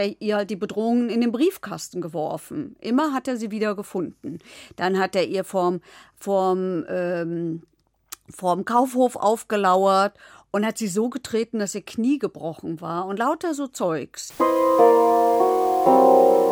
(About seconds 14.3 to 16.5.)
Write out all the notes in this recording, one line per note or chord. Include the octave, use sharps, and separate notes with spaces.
E4 B4 C5 D#5
A#3 D5
F#4
F#3 G3 C4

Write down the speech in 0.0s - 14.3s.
er ihr halt die Bedrohungen in den Briefkasten geworfen. Immer hat er sie wieder gefunden. Dann hat er ihr vorm, vorm ähm, vorm Kaufhof aufgelauert und hat sie so getreten, dass ihr Knie gebrochen war und lauter so Zeugs,